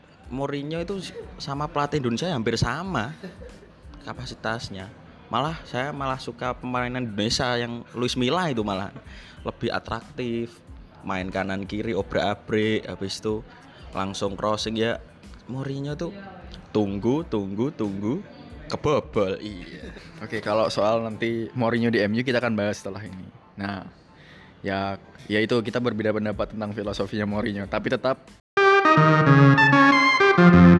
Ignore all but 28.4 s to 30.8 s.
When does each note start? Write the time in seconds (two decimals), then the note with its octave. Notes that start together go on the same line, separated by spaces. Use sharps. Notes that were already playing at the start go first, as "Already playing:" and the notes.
28.57 G4
28.85 D#4
28.97 D#3
29.26 C#3
29.58 A5
29.73 C#4
29.92 C6
30.20 G4
30.38 F3
30.53 F2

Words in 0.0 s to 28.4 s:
Mourinho itu sama pelatih Indonesia hampir sama kapasitasnya. Malah saya malah suka permainan Indonesia yang Luis Milla itu malah. Lebih atraktif main kanan kiri obrak abrik habis itu langsung crossing. Ya Mourinho tuh tunggu tunggu tunggu kebobol iya Oke, kalau soal nanti Mourinho di MU kita akan bahas setelah ini. Nah, ya ya itu kita berbeda pendapat tentang filosofinya Mourinho, tapi tetap